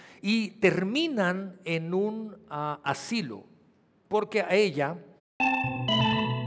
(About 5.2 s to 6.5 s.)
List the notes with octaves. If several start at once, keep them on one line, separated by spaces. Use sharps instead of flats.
C4 A5
B2
A3 B5
A5
B2 B5